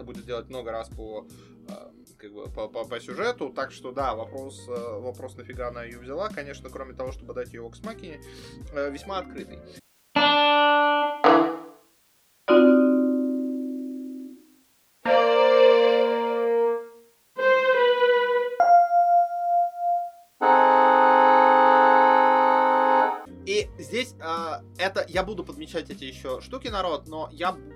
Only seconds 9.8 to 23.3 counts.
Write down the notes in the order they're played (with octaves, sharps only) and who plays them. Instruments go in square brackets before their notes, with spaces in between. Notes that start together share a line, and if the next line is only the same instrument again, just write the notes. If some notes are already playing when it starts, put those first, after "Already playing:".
[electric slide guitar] D4
[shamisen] D3 E3
[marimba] C4 D#4 F4 F#4 D5
[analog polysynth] A#3 [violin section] C5 D5
[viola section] C5
B4
[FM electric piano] F5
[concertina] C4 D#4 G#4 A4 F#5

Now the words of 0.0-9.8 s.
будет делать много раз по как бы по, по, по сюжету, так что да, вопрос, э, вопрос нафига она ее взяла, конечно, кроме того, чтобы дать ее Оксмакине, э, весьма открытый.